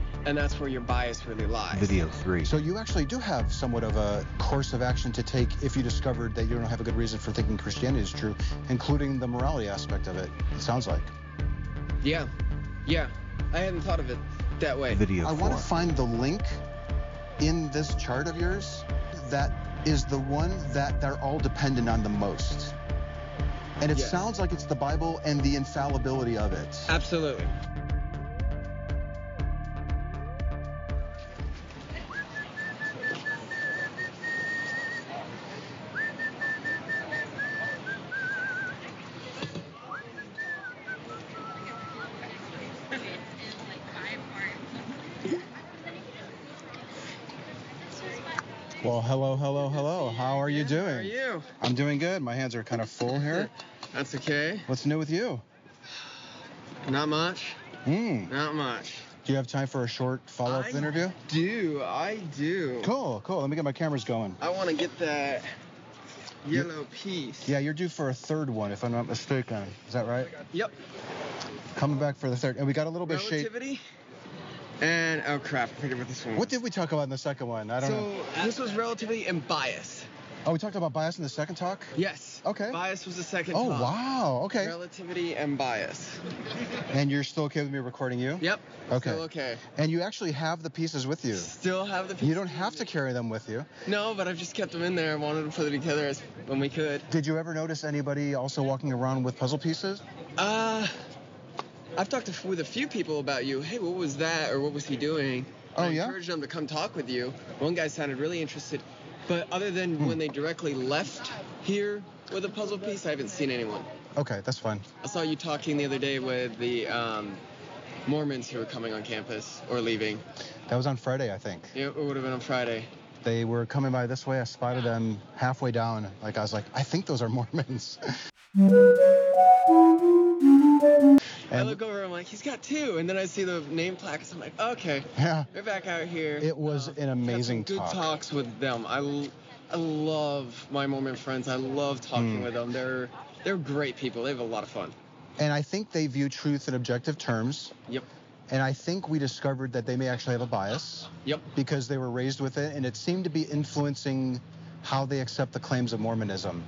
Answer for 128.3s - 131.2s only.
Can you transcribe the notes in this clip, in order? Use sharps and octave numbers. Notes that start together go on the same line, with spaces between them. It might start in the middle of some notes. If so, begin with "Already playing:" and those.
G3
B4
C#5
F#5
E4
F4
C#4
D4
D5
C#4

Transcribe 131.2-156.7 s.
I look over, I'm like, he's got two, and then I see the name plaques. I'm like, okay, yeah, they're back out here. It was Uh, an amazing had some good talk. talks with them. I, l- I love my Mormon friends. I love talking Hmm. with them. They're they're great people. They have a lot of fun. and I think they view truth in objective terms. Yep. And I think we discovered that they may actually have a bias Yep. because they were raised with it, and it seemed to be influencing how they accept the claims of Mormonism.